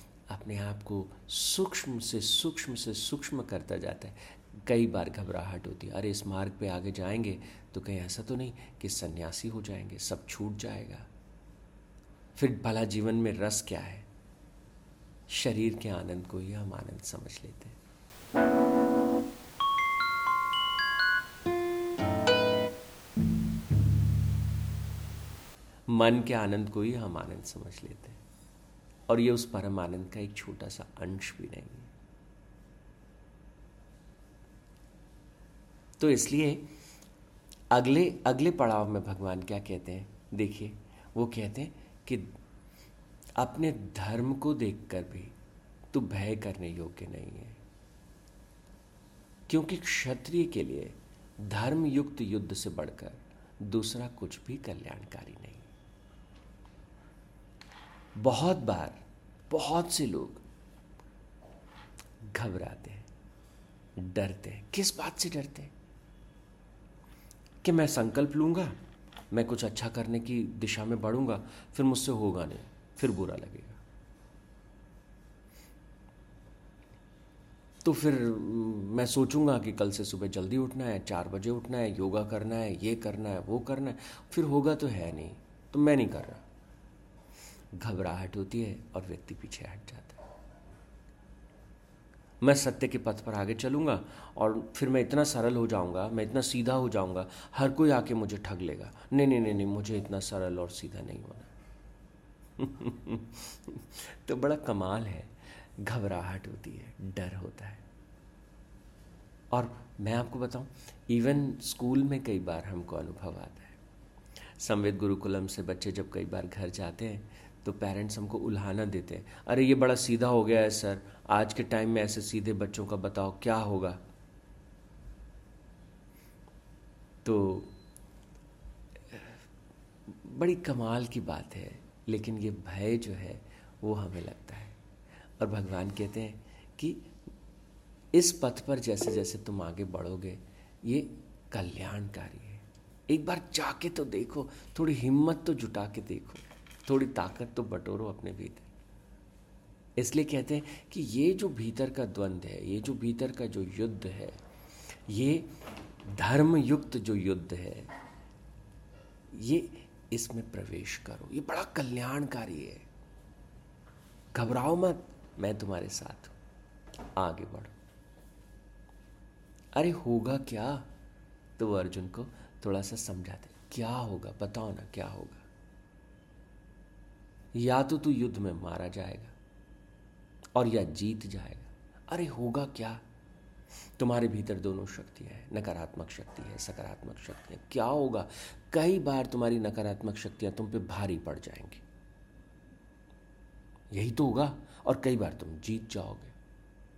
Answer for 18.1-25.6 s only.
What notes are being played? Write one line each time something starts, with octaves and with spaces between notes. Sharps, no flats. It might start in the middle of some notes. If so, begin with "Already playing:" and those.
A#3 B3 C#4 E4 B4 F#5
C#6
C7
F6
C6
F#7
G#6
F#6
F4
F#2 A2 D#4
B4
F#1 E3 A3
D2 G#2 D3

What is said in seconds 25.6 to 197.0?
मन के आनंद को ही हम आनंद समझ लेते हैं। और ये उस परम आनंद का एक छोटा सा अंश भी नहीं है। तो इसलिए अगले अगले पड़ाव में भगवान क्या कहते हैं? देखिए, वो कहते हैं कि अपने धर्म को देखकर भी तू भय करने योग्य नहीं है। क्योंकि क्षत्रिय के लिए धर्म युक्त युद्ध से बढ़कर दूसरा कुछ भी कल्याणकारी नहीं। बहुत बार बहुत से लोग घबराते हैं, डरते हैं। किस बात से डरते हैं? कि मैं संकल्प लूँगा? मैं कुछ अच्छा करने की दिशा में बढ़ूँगा, फिर मुझसे होगा नहीं, फिर बुरा लगेगा। तो फिर मैं सोचूँगा कि कल से सुबह जल्दी उठना है, चार बजे उठना है, योगा करना है, ये करना है, वो करना है, फिर होगा तो है नहीं तो मैं नहीं कर रहा। घबराहट होती है और व्यक्ति पीछे हट जाता है। मैं सत्य के पथ पर आगे चलूँगा और फिर मैं इतना सरल हो जाऊँगा, मैं इतना सीधा हो जाऊँगा, हर कोई आके मुझे ठग लेगा। नहीं नहीं नहीं नहीं, मुझे इतना सरल और सीधा नहीं होना। तो बड़ा कमाल है। घबराहट होती है, डर होता है। और मैं आपको बताऊँ इवन स्कूल में कई बार हमको अनुभव आता है। संवेद गुरुकुलम से बच्चे जब कई बार घर जाते हैं तो पेरेंट्स हमको उल्हाना देते हैं। अरे, ये बड़ा सीधा हो गया है सर आज के टाइम में ऐसे सीधे बच्चों का बताओ, क्या होगा? तो बड़ी कमाल की बात है, लेकिन ये भय जो है, वो हमें लगता है। और भगवान कहते हैं कि इस पथ पर जैसे जैसे तुम आगे बढ़ोगे, ये कल्याणकारी है। एक बार जाके तो देखो, थोड़ी हिम्मत तो जुटा के देखो। थोड़ी ताकत तो बटोरो अपने भीतर। इसलिए कहते हैं कि ये जो भीतर का द्वंद्व है, ये जो भीतर का जो युद्ध है, ये धर्म युक्त जो युद्ध है, ये इसमें प्रवेश करो। ये बड़ा कल्याणकारी है। घबराओ मत, मैं तुम्हारे साथ हूँ। आगे बढ़ो। अरे होगा क्या? तो अर्जुन को थोड़ा सा समझाते क्या होगा? बताओ ना, क्या होगा? या तो तू युद्ध में मारा जाएगा और या जीत जाएगा। अरे होगा क्या? तुम्हारे भीतर दोनों शक्तियाँ हैं, नकारात्मक शक्ति है, सकारात्मक शक्ति है। क्या होगा? कई बार तुम्हारी नकारात्मक शक्तियाँ तुम पे भारी पड़ जाएँगी। यही तो होगा और कई बार तुम जीत जाओगे।